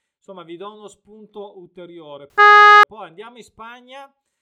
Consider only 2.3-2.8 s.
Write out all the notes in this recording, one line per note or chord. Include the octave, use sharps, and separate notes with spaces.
G#4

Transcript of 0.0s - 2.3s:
insomma vi do uno spunto ulteriore.